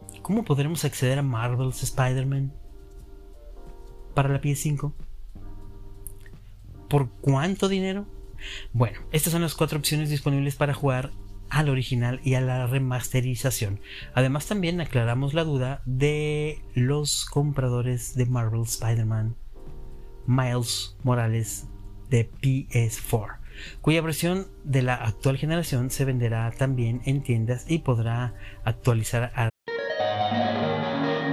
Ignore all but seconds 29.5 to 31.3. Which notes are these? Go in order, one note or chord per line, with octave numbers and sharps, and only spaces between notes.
A#4
C#5
D#5
G#2 F#5
F#5
A#3 D#5
C#5
G#4
D#3 A#4
C#5
C#4
A#4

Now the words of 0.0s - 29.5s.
¿cómo podremos acceder a Marvel's Spider-Man? Para la PS5. ¿Por cuánto dinero? Bueno, estas son las cuatro opciones disponibles para jugar al original y a la remasterización. Además también aclaramos la duda de los compradores de Marvel Spider-Man Miles Morales de PS4, cuya versión de la actual generación se venderá también en tiendas y podrá actualizar a